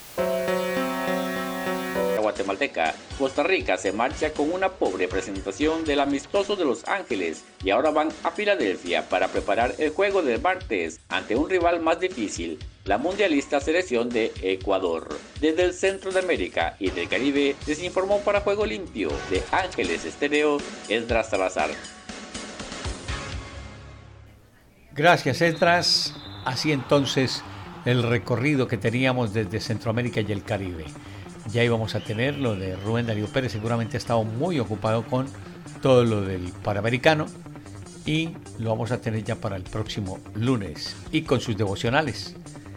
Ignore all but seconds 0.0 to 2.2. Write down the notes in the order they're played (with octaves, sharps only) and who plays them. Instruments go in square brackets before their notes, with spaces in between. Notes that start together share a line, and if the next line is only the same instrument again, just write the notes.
[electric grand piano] F#3 [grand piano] C5 E5
[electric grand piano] F#3
C4
F#3
C4
F#3
[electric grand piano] F#3 [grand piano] B4 D5